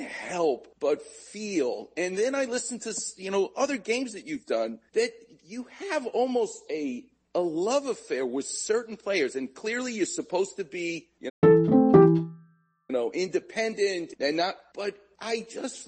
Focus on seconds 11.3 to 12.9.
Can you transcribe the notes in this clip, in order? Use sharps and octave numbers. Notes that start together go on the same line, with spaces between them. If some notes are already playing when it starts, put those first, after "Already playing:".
E3 A4
A3 C4
E3 G4